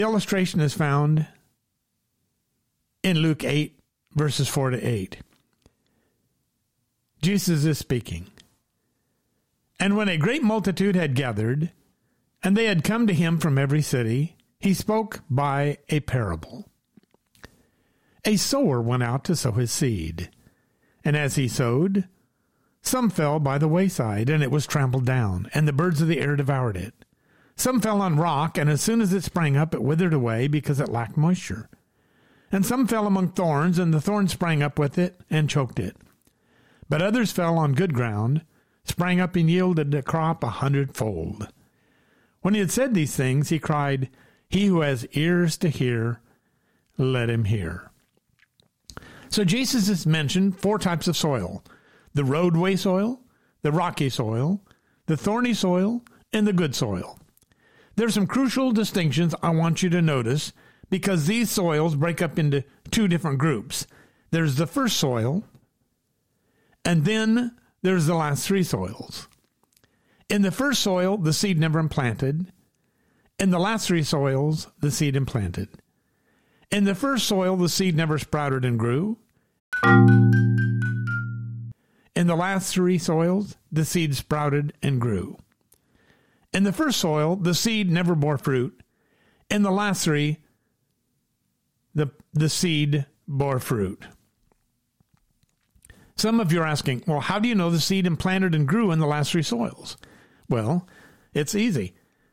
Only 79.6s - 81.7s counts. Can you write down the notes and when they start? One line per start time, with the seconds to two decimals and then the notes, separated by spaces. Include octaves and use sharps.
79.73 F#6
79.83 A#2 G3 C4 F4 F6
80.08 F#6
80.33 G6
80.58 G6
80.82 F#6
81.07 F6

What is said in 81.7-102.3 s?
In the last three soils, the seed sprouted and grew. In the first soil, the seed never bore fruit. In the last three, the, the seed bore fruit. Some of you are asking, well, how do you know the seed implanted and grew in the last three soils? Well, it's easy.